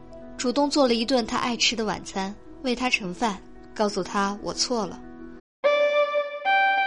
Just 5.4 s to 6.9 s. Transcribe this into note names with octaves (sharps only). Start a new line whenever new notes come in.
D5
G5